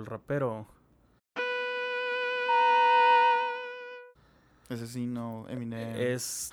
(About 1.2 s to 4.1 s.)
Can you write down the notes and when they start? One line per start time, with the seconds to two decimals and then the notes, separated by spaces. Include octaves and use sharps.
1.36 B4
2.50 A#5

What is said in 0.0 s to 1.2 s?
El rapero.